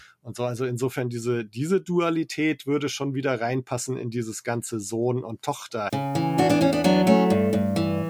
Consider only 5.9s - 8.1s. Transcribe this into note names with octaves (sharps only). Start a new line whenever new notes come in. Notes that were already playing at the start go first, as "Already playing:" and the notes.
C#3
E3
E2 D4 F#4
B3 D4
E2 C#4
B3 D4
F#3 B3 D4
A3 C#4
G2
G2
E3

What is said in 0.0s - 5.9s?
und so. Also insofern diese, diese Dualität würde schon wieder reinpassen in dieses ganze Sohn und Tochter,